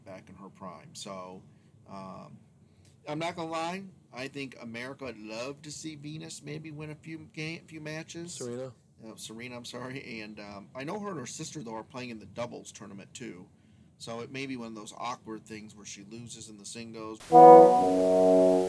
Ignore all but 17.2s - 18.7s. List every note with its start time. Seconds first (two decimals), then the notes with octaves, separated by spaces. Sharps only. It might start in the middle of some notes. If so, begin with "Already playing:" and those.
17.32 E3 F#3 B3
17.79 F#2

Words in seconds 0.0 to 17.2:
back in her prime. So. Um, I'm not gonna lie. I think America would love to see Venus maybe win a few game, few matches. Serena. Uh, Serena, I'm sorry, and um, I know her and her sister though are playing in the doubles tournament too. So it may be one of those awkward things where she loses in the singles,